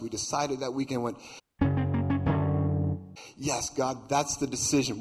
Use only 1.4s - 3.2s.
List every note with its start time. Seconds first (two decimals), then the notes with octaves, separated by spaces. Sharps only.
1.61 F#2 C#4
1.64 C#3
1.77 C4
1.94 A#3
2.10 C#4
2.26 F#2 D3 C#4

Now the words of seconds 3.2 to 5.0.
Yes, God, that's the decision.